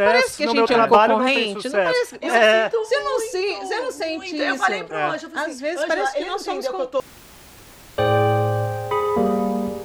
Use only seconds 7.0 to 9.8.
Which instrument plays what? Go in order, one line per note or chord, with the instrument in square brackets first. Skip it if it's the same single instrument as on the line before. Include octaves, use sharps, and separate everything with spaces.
[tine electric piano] A2 D5 [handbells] G#4 C5 G5
[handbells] G#4 [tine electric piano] B5 D#6
[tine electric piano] G3 A#3